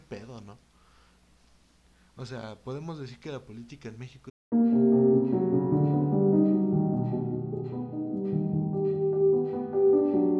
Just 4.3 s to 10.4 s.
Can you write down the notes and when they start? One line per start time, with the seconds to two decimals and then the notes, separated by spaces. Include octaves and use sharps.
4.52 A#3
4.72 C3
4.92 C3
5.12 C#3
5.32 F#3
5.52 C#3
5.72 D3
5.92 B3
6.12 G3
6.32 D#4
6.52 F#3
6.72 D#3
6.92 B2
7.12 B2
7.32 B2
7.52 G#4
7.72 B3
7.92 D#4
8.12 G3
8.32 D#3
8.53 D#3
8.73 G4
8.93 G4
9.13 G4
9.33 B3
9.53 B3
9.73 G4
9.93 D4
10.13 F#3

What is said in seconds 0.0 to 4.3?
pedo, no? O sea, podemos decir que la política en México